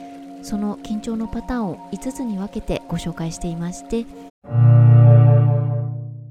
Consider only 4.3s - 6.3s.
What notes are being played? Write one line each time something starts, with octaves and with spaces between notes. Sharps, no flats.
A#2 D3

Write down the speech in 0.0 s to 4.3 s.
その緊張のパターンを5つに分けてご紹介していまして